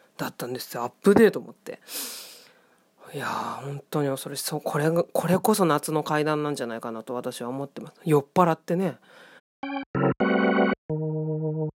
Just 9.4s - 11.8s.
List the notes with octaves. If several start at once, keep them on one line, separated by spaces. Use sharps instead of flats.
C#4 G5
C#3 F#3 C4 E4 A4 A#4
G3 A3 C4 F#4 B4 F#5
D#3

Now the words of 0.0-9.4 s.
だったんですよ。アップデート思って。いやー、本当に恐ろしい。そう、これが、これこそ夏の階段なんじゃないかなと私は思ってます。酔っ払ってね、